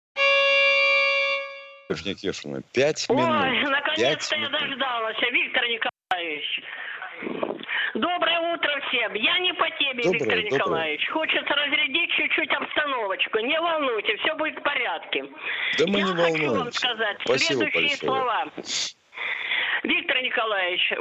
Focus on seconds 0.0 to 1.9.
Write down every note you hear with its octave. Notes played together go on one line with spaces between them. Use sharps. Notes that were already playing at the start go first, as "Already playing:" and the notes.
C#5 D6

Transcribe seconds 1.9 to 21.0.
Любовь Никифоровна. Пять минут. Ой, наконец-то я дождалась, Виктор Николаевич. Доброе утро всем. Я не по теме, доброе, Виктор доброе. Николаевич. Хочется разрядить чуть-чуть обстановочку. Не волнуйте, все будет в порядке. Да мы Я не хочу волнуемся. вам сказать Спасибо следующие большое. слова. Виктор Николаевич,